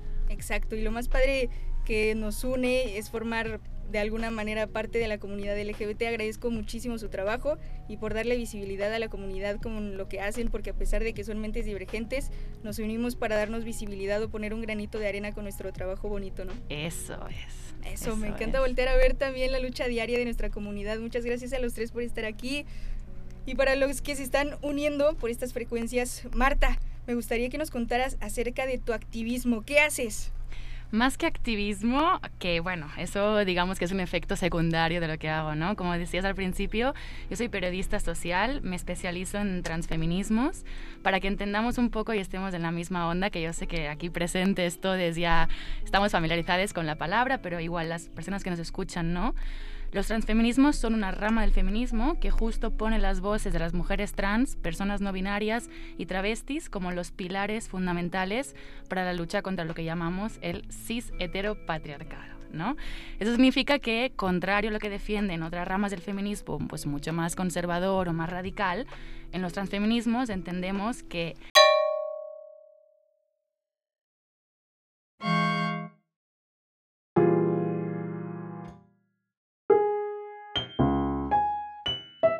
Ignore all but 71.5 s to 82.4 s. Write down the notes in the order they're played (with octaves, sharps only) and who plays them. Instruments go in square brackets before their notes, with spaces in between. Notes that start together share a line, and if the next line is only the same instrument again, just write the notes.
[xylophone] D5 D#5 G5 C#6
[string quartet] E3 G#3 F5 C#6 G6
[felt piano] A#2 E3 G3 F4 G#4
[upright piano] G#4
G7
C#2
G#5
F#7
E5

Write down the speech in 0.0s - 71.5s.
Exacto, y lo más padre que nos une es formar de alguna manera parte de la comunidad LGBT. Agradezco muchísimo su trabajo y por darle visibilidad a la comunidad con lo que hacen, porque a pesar de que son mentes divergentes, nos unimos para darnos visibilidad o poner un granito de arena con nuestro trabajo bonito, ¿no? Eso es. Eso, me encanta voltear a ver también la lucha diaria de nuestra comunidad. Muchas gracias a los tres por estar aquí. Y para los que se están uniendo por estas frecuencias, Marta, me gustaría que nos contaras acerca de tu activismo. ¿Qué haces? Más que activismo, que bueno, eso digamos que es un efecto secundario de lo que hago, ¿no? Como decías al principio, yo soy periodista social, me especializo en transfeminismos, para que entendamos un poco y estemos en la misma onda, que yo sé que aquí presentes todos ya estamos familiarizados con la palabra, pero igual las personas que nos escuchan, ¿no? Los transfeminismos son una rama del feminismo que justo pone las voces de las mujeres trans, personas no binarias y travestis como los pilares fundamentales para la lucha contra lo que llamamos el cis heteropatriarcado. ¿No? Eso significa que, contrario a lo que defienden otras ramas del feminismo, pues mucho más conservador o más radical, en los transfeminismos entendemos que